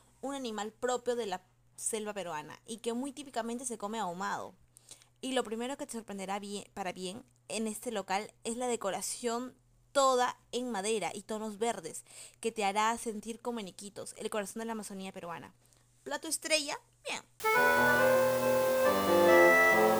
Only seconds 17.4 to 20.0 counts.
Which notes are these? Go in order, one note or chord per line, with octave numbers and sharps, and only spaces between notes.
A4
E2 B4
B2
D5
E2 C5
B2
E2 C5
E2
G2 D5
F3
F2 E5
F2
A2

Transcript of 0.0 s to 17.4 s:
un animal propio de la selva peruana y que muy típicamente se come ahumado. Y lo primero que te sorprenderá bien, para bien en este local es la decoración toda en madera y tonos verdes, que te hará sentir como eniquitos, el corazón de la Amazonía peruana. Plato estrella, bien,